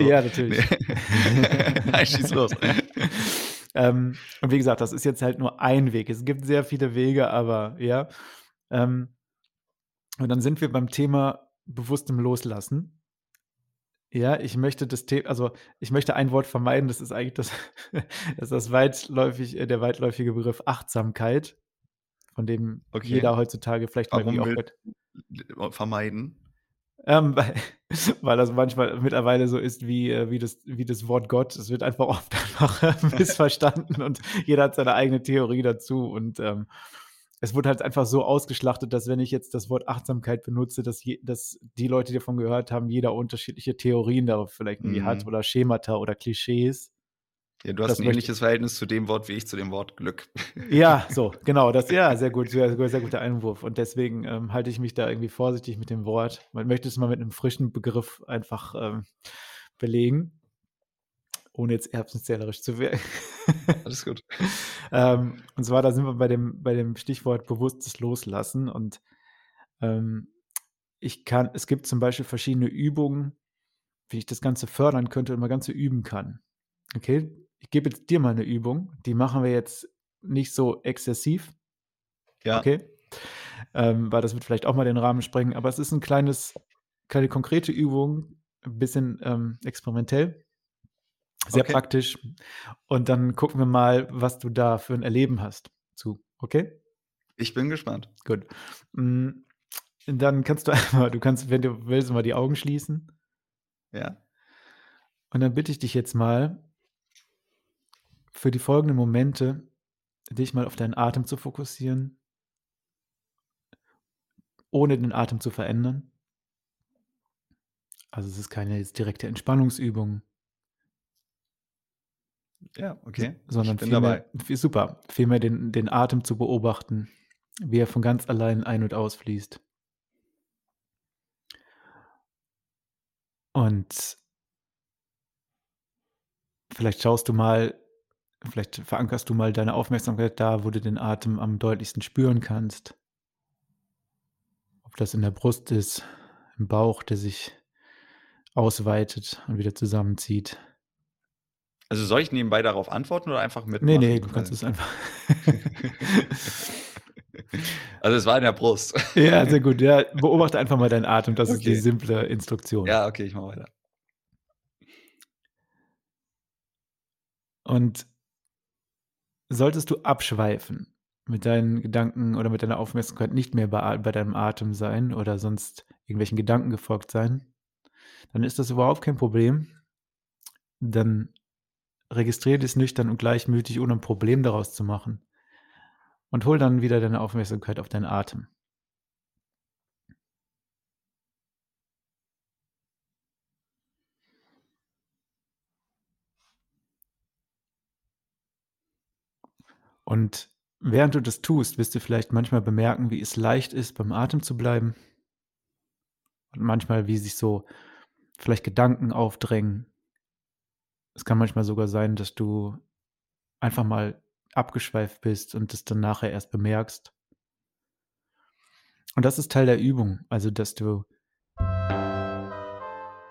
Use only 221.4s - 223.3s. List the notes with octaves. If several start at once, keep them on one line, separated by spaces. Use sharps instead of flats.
F#2 C5 E5
G2
B4 D#5
A4 C5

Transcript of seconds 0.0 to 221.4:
Ja, natürlich. Nee. Nein, schieß los. Ähm, und wie gesagt, das ist jetzt halt nur ein Weg. Es gibt sehr viele Wege, aber ja. Ähm, und dann sind wir beim Thema bewusstem Loslassen. Ja, ich möchte das Thema, also ich möchte ein Wort vermeiden, das ist eigentlich das, das, ist das weitläufig, äh, der weitläufige Begriff Achtsamkeit, von dem Okay. jeder heutzutage vielleicht mal Warum irgendwie auch gehört- Vermeiden. ähm, weil, weil das manchmal mittlerweile so ist wie, äh, wie, das, wie das Wort Gott. Es wird einfach oft einfach äh, missverstanden und jeder hat seine eigene Theorie dazu. Und ähm, es wird halt einfach so ausgeschlachtet, dass wenn ich jetzt das Wort Achtsamkeit benutze, dass, je, dass die Leute, die davon gehört haben, jeder unterschiedliche Theorien darauf vielleicht irgendwie Mhm. hat oder Schemata oder Klischees. Ja, du hast Das ein ähnliches Verhältnis zu dem Wort wie ich zu dem Wort Glück. Ja, so, genau, das, ja, sehr gut, sehr, sehr guter Einwurf. Und deswegen ähm, halte ich mich da irgendwie vorsichtig mit dem Wort. Man möchte es mal mit einem frischen Begriff einfach ähm, belegen, ohne jetzt erbsenzählerisch zu werden. Alles gut. ähm, und zwar, da sind wir bei dem, bei dem Stichwort bewusstes Loslassen. Und ähm, ich kann, es gibt zum Beispiel verschiedene Übungen, wie ich das Ganze fördern könnte und mal Ganze üben kann. Okay, ich gebe jetzt dir mal eine Übung, die machen wir jetzt nicht so exzessiv, Ja. Okay. Ähm, weil das wird vielleicht auch mal den Rahmen sprengen, aber es ist ein kleines, kleine konkrete Übung, ein bisschen ähm, experimentell, sehr Okay. praktisch. Und dann gucken wir mal, was du da für ein Erleben hast zu. Okay? Ich bin gespannt. Gut. Mm, Dann kannst du einmal, du kannst, wenn du willst, mal die Augen schließen. Ja. Und dann bitte ich dich jetzt mal, für die folgenden Momente, dich mal auf deinen Atem zu fokussieren, ohne den Atem zu verändern. Also es ist keine direkte Entspannungsübung, Ja, okay. sondern vielmehr, super, vielmehr den, den Atem zu beobachten, wie er von ganz allein ein- und ausfließt. Und vielleicht schaust du mal, vielleicht verankerst du mal deine Aufmerksamkeit da, wo du den Atem am deutlichsten spüren kannst. Ob das in der Brust ist, im Bauch, der sich ausweitet und wieder zusammenzieht. Also soll ich nebenbei darauf antworten oder einfach Nee, mitmachen? nee, du kannst es einfach. Also es war in der Brust. ja, sehr gut. Ja, beobachte einfach mal deinen Atem. Das ist die Okay. simple Instruktion. Ja, okay, ich mach weiter. Und solltest du abschweifen, mit deinen Gedanken oder mit deiner Aufmerksamkeit nicht mehr bei, bei deinem Atem sein oder sonst irgendwelchen Gedanken gefolgt sein, dann ist das überhaupt kein Problem. Dann registriere dies nüchtern und gleichmütig, ohne ein Problem daraus zu machen. Und hol dann wieder deine Aufmerksamkeit auf deinen Atem. Und während du das tust, wirst du vielleicht manchmal bemerken, wie es leicht ist, beim Atem zu bleiben. Und manchmal, wie sich so vielleicht Gedanken aufdrängen. Es kann manchmal sogar sein, dass du einfach mal abgeschweift bist und es dann nachher erst bemerkst. Und das ist Teil der Übung, also dass du